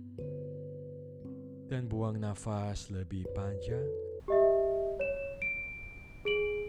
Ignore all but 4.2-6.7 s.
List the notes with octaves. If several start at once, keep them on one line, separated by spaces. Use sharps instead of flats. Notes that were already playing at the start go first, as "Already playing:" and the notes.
G4 D#5 E5
C#5 E7
D7
G#4 D7 F#7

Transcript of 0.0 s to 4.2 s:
Dan buang nafas lebih panjang.